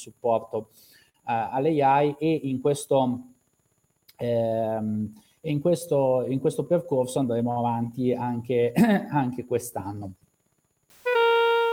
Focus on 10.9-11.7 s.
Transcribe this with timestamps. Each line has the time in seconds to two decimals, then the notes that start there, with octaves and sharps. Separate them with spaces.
11.06 B4
11.15 A#4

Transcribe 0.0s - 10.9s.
supporto uh, all'AI e in questo, ehm, in, questo, in questo percorso andremo avanti anche, anche quest'anno.